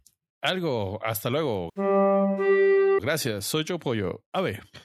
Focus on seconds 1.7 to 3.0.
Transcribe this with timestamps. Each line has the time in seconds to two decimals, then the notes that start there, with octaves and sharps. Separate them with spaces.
1.76 G3
2.37 G4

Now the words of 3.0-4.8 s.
Gracias. Soy yo Pollo. A ver.